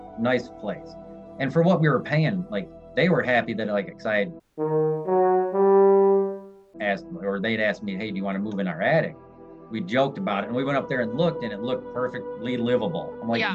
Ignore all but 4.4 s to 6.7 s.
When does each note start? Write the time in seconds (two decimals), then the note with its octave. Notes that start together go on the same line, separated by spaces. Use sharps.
4.58 D#3
5.06 F#3
5.53 G3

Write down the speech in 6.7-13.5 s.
asked or they'd asked me, hey, do you want to move in our attic? we joked about it and we went up there and looked and it looked perfectly livable. I'm like, Yeah.